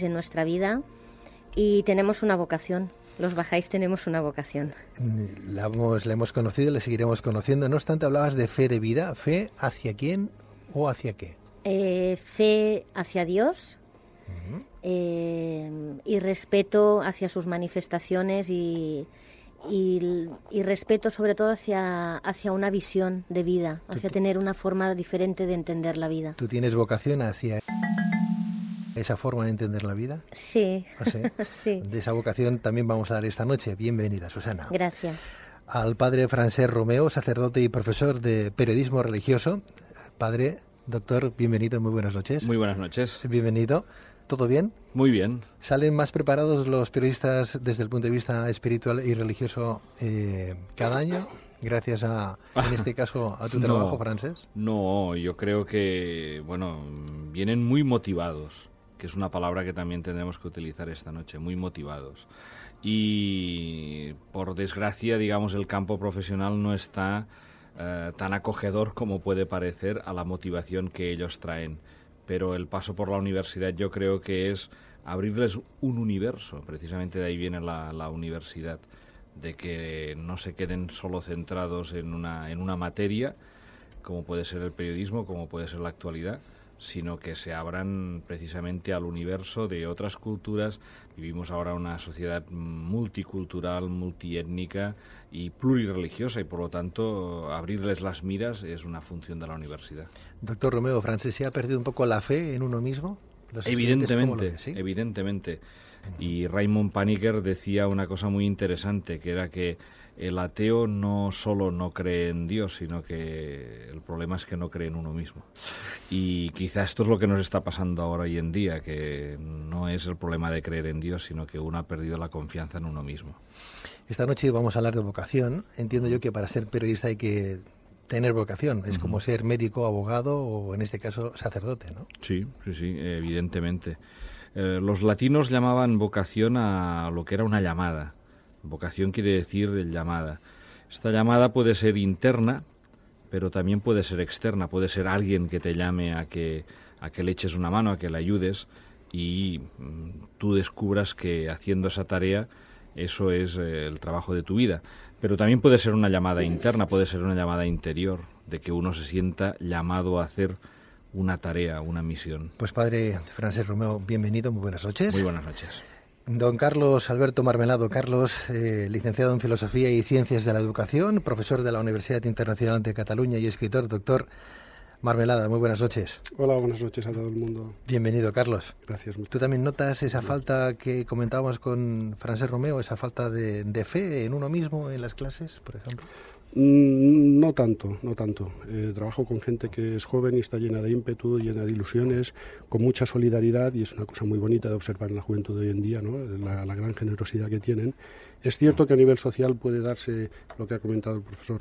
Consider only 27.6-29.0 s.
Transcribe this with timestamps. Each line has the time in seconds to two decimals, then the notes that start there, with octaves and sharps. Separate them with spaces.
27.68 F#3 A3
27.83 F3 G#3
27.98 F3 G#3
28.12 F#3 A3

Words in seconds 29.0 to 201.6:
esa forma de entender la vida? Sí, ¿Ah, sí? sí. De esa vocación también vamos a dar esta noche. Bienvenida, Susana. Gracias. Al padre Francés Romeo, sacerdote y profesor de periodismo religioso. Padre, doctor, bienvenido, muy buenas noches. Muy buenas noches. Bienvenido. ¿Todo bien? Muy bien. ¿Salen más preparados los periodistas desde el punto de vista espiritual y religioso eh, cada año? Gracias a, en este caso, a tu No. trabajo, Francés. No, yo creo que, bueno, vienen muy motivados, que es una palabra que también tendremos que utilizar esta noche, muy motivados. Y por desgracia, digamos, el campo profesional no está eh, tan acogedor como puede parecer a la motivación que ellos traen. Pero el paso por la universidad yo creo que es abrirles un universo, precisamente de ahí viene la, la universidad, de que no se queden solo centrados en una, en una materia, como puede ser el periodismo, como puede ser la actualidad, sino que se abran precisamente al universo de otras culturas. Vivimos ahora una sociedad multicultural, multiétnica y plurireligiosa y por lo tanto abrirles las miras es una función de la universidad. Doctor Romeo, Francés, ¿se ha perdido un poco la fe en uno mismo? Los estudiantes, ¿cómo lo Evidentemente, evidentemente. Y Raymond Paniker decía una cosa muy interesante, que era que el ateo no solo no cree en Dios, sino que el problema es que no cree en uno mismo. Y quizá esto es lo que nos está pasando ahora hoy en día, que no es el problema de creer en Dios, sino que uno ha perdido la confianza en uno mismo. Esta noche vamos a hablar de vocación. Entiendo yo que para ser periodista hay que tener vocación. Es como ser médico, abogado o en este caso sacerdote, ¿no? Sí, sí, sí, evidentemente. Eh, los latinos llamaban vocación a lo que era una llamada. Vocación quiere decir llamada. Esta llamada puede ser interna, pero también puede ser externa, puede ser alguien que te llame a que, a que le eches una mano, a que le ayudes y mm, tú descubras que haciendo esa tarea eso es eh, el trabajo de tu vida. Pero también puede ser una llamada interna, puede ser una llamada interior, de que uno se sienta llamado a hacer una tarea, una misión. Pues padre Francés Romeo, bienvenido, muy buenas noches. Muy buenas noches. Don Carlos Alberto Marmelado. Carlos, eh, licenciado en Filosofía y Ciencias de la Educación, profesor de la Universidad Internacional de Cataluña y escritor, doctor Marmelada. Muy buenas noches. Hola, buenas noches a todo el mundo. Bienvenido, Carlos. Gracias. ¿Tú también notas esa falta que comentábamos con Francés Romeo, esa falta de, de fe en uno mismo en las clases, por ejemplo? Mm, no tanto, no tanto. Eh, trabajo con gente que es joven y está llena de ímpetu, llena de ilusiones, con mucha solidaridad y es una cosa muy bonita de observar en la juventud de hoy en día, ¿no? la, gran generosidad que tienen. Es cierto que a nivel social puede darse lo que ha comentado el profesor